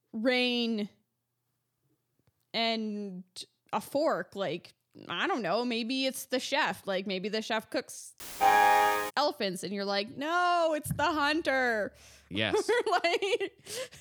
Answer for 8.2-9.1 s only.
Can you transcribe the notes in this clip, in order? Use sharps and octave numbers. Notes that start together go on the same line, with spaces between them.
G#2 G#4 D#5 G5 G#5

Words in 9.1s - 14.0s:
elephants and you're like, no, it's the hunter. Yes. like